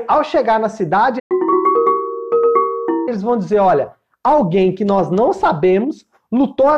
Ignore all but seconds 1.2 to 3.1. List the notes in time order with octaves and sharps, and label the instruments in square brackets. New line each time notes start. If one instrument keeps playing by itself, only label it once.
[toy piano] F#4
E4
G4
F#4
G4
A#4
G4
A#4
A#4
G4
E4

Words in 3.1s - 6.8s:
eles vão dizer: olha, alguém que nós não sabemos lutou a